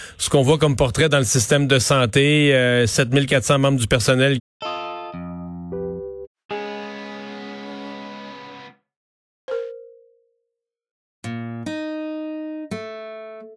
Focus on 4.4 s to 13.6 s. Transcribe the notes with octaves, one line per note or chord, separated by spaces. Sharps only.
F4 A4 D#5 D#6
F2
C2 G4 B4
C#2 G#3 B3 C#4 G#4
A#4 C5
A#2
D#4
A3